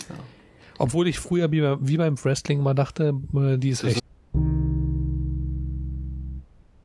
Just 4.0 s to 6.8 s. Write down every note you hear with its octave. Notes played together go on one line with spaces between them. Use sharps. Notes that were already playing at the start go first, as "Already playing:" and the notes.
C2 D#3